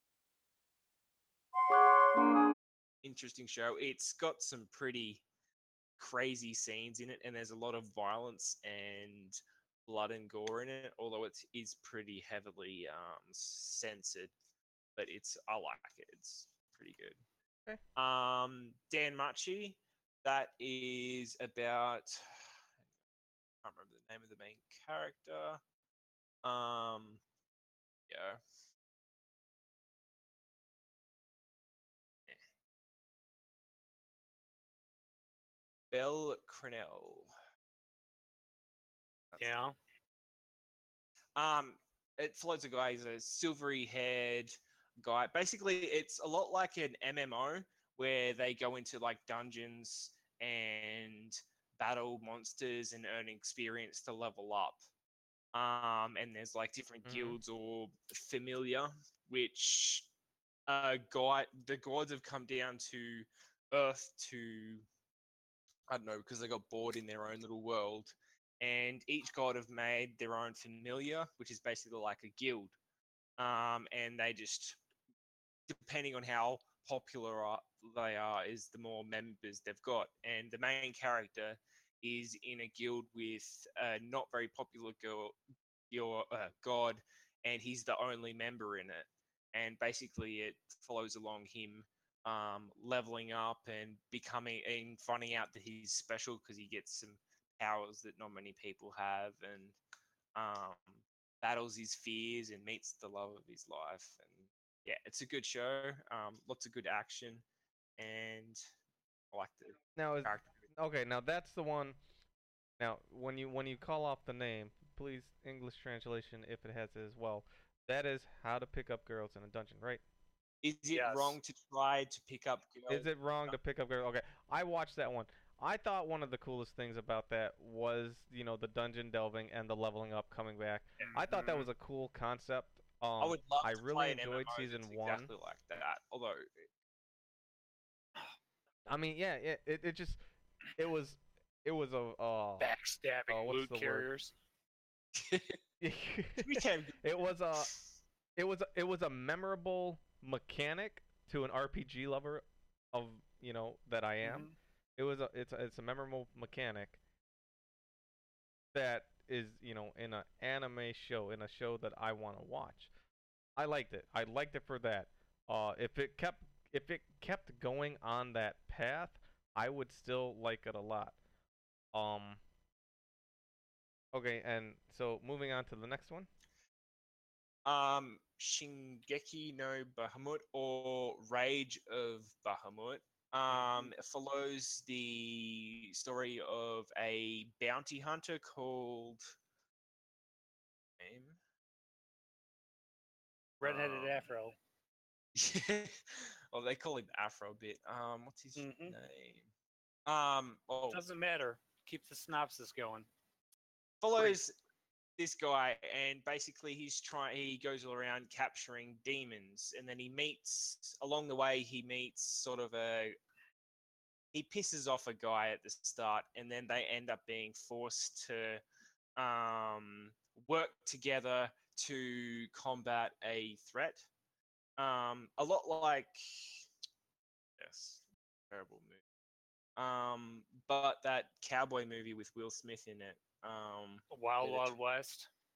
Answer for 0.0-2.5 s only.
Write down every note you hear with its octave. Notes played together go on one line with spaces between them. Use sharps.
F#5 C6
G#4 C#5 D6 F#6
A#3 D4
G#4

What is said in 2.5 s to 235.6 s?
interesting show. It's got some pretty crazy scenes in it, and there's a lot of violence and blood and gore in it. Although it is pretty heavily um, censored, but it's I like it. It's pretty good. Okay. Um, Dan Machi, that is about. I can't remember the name of the main character. Um, yeah. Bell Cranel. Yeah. Um, it follows a guy. He's a silvery-haired guy. Basically, it's a lot like an MMO where they go into like dungeons and battle monsters and earn experience to level up. Um, and there's like different Mhm. guilds or familiar, which uh, guy the gods have come down to Earth to I don't know because they got bored in their own little world, and each god have made their own familiar, which is basically like a guild, um, and they just depending on how popular they are is the more members they've got, and the main character is in a guild with a not very popular girl, your uh, god, and he's the only member in it, and basically it follows along him um, leveling up and becoming and finding out that he's special because he gets some powers that not many people have and um, battles his fears and meets the love of his life and yeah it's a good show um, lots of good action and I like the Now is character okay. Now that's the one. Now when you when you call off the name, please English translation if it has it as well. That is how to pick up girls in a dungeon, right? is it Yes. wrong to try to pick up girls? Is it wrong to pick up girls? Okay, I watched that one. I thought one of the coolest things about that was, you know, the dungeon delving and the leveling up coming back. I thought that was a cool concept. Um, I would love I to really play an enjoyed MMO season that's one. exactly like that although I mean, yeah, it, it, it just, it was, it was a, uh, backstabbing what's loot carriers. it was a, it was, a, it was a memorable mechanic to an RPG lover of, you know, that I am. Mhm. It was a, it's a, it's a memorable mechanic that is, you know, in an anime show, in a show that I want to watch. I liked it. I liked it for that. Uh, if it kept, if it kept going on that path, I would still like it a lot. Um. Okay, and so moving on to the next one. um Shingeki no Bahamut or Rage of Bahamut um it follows the story of a bounty hunter called name Redheaded Um, afro. well they call him Afro a bit um what's his Mhm. name um oh Doesn't matter. Keep the synopsis going. follows this guy and basically he's trying he goes all around capturing demons and then he meets along the way he meets sort of a he pisses off a guy at the start and then they end up being forced to um work together to combat a threat um a lot like yes terrible movie um but that cowboy movie with will smith in it um Wild Yeah, Wild West.